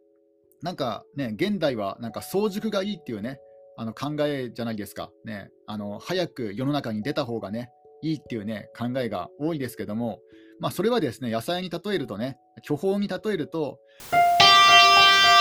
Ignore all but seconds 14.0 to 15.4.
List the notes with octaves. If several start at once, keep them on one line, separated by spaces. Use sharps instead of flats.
F5
G4 G5
F5
G5
F5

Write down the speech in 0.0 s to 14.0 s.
なんかね、現代はなんか早熟がいいっていうね、あの考えじゃないですか。ね、あの早く世の中に出た方がね、いいっていうね、考えが多いですけども、まあ、それはですね、野菜に例えるとね、巨峰に例えると、